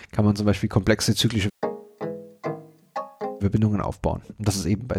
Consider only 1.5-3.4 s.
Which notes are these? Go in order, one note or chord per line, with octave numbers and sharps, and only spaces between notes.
G#3 A#3 C#4 D#4
G#2 E3
A1 D#3 E4 C6
C#5 D#5 G#5 A5
G#3 C4